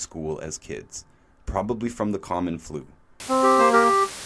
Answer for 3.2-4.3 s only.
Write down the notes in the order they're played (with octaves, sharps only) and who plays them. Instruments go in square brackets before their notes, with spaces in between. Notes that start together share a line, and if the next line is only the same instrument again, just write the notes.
[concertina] C4
G4
A#3 C5
G4 A#4